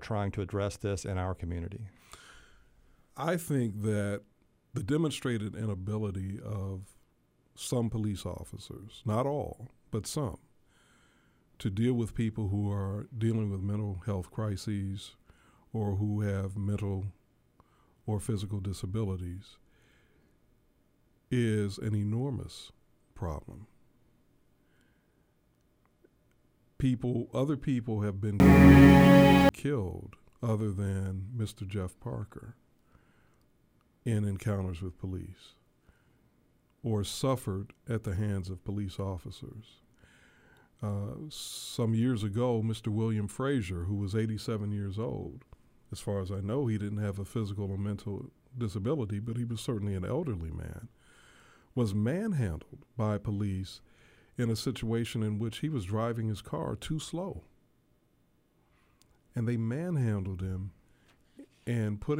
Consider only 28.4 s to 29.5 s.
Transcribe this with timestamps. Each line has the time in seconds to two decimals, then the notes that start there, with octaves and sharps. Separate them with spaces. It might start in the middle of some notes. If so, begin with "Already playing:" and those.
Already playing: D#2 C#3 F#3
28.63 C#4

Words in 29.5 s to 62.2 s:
killed other than Mr. Jeff Parker in encounters with police or suffered at the hands of police officers. Uh, some years ago, Mr. William Frazier, who was 87 years old, as far as I know, he didn't have a physical or mental disability, but he was certainly an elderly man, was manhandled by police in a situation in which he was driving his car too slow. And they manhandled him and put